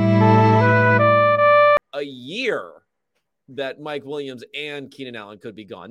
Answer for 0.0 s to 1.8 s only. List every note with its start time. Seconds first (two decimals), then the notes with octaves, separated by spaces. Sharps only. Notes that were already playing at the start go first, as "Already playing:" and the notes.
Already playing: A2 G3 E4
0.21 A4
0.61 B4
0.99 D5
1.38 D5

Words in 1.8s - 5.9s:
a year that Mike Williams and Keenan Allen could be gone.